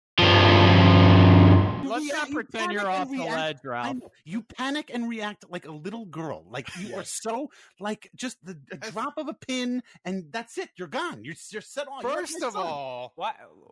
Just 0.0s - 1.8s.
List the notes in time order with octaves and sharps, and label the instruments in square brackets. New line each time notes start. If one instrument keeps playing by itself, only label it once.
[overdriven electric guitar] G2 F3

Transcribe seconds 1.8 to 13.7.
you Let's rea- not you pretend panic you're off the react- ledge, I Ralph. You panic and react like a little girl. Like you are so like just the a drop of a pin, and that's it. You're gone. You're you're set on. You're First of son. all, Why?